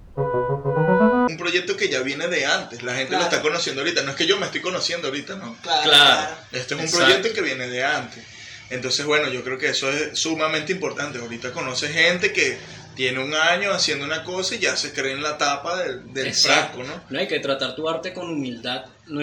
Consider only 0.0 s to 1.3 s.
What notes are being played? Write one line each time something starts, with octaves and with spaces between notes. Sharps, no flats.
C#3 B4
B2
C#3
C#3 B4
D#3
F#3
A3
B3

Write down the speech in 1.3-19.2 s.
un proyecto que ya viene de antes. La gente lo está conociendo ahorita. No es que yo me estoy conociendo ahorita, no. Claro. Claro. Esto es un Exacto. proyecto que viene de antes. Entonces, bueno, yo creo que eso es sumamente importante. Ahorita conoce gente que tiene un año haciendo una cosa y ya se cree en la tapa del, del frasco, ¿no? No hay que tratar tu arte con humildad, no